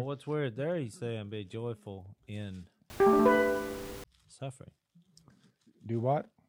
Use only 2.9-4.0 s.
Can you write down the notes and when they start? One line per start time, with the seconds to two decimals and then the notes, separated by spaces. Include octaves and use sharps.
3.00 G4
3.06 A3
3.13 D4
3.19 A3
3.26 B4